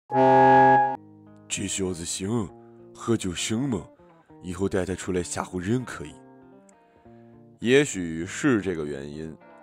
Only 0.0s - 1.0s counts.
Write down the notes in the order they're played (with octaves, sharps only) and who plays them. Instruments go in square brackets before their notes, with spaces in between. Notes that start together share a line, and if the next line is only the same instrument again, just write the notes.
[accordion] C3 [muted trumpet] G#5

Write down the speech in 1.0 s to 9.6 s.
：“这小子行，喝酒行吗？以后带他出来吓唬人可以。”也许是这个原因，